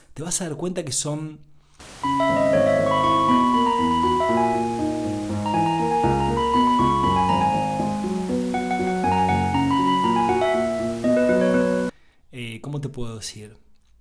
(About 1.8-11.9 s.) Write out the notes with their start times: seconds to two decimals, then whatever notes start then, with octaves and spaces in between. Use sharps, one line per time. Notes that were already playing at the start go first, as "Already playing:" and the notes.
2.03 C#3 B5
2.20 E5
2.29 G#1
2.36 D#5
2.53 G#1 C#5
2.66 E5
2.79 G#1
2.86 C#6
2.91 B5
3.03 E4 C#6
3.20 C#6
3.28 B2 B5
3.54 A#3 B5
3.66 A#5
3.78 E2 B5
3.91 B5
4.03 F#4 B5
4.20 E5
4.29 A#2
4.37 G#5
4.53 A#2
4.78 D#4
5.04 G#2
5.29 G#2
5.46 A#5
5.53 E3 G#5
5.66 A#5
5.79 A#3 A#5
5.91 G#5
6.03 C#2 A#5
6.20 A#5
6.28 A#3
6.37 B5
6.54 B2 B5
6.67 B5
6.79 C#2 C#6
7.03 F#2 B5
7.16 G#5
7.29 G#1 A#5
7.41 G#5
7.53 G#1
7.79 G#3
8.03 F#3
8.29 B3
8.54 F#3 F#5
8.71 F#5
8.79 F#3
8.87 F#5
9.04 F#2 G#5
9.12 A#5
9.19 G#5
9.29 F#1 F#5
9.54 C#3 A#5
9.71 B5
9.79 F#3
9.87 B5
10.03 A#2 A#5
10.16 G#5
10.28 F#4 F#5
10.41 E5
10.53 A#2 E5
10.79 A#2
11.04 B2 D#5
11.17 B4
11.29 F#3 B4
11.41 C#5
11.54 B2 B4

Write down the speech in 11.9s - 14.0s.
eh, ¿cómo te puedo decir?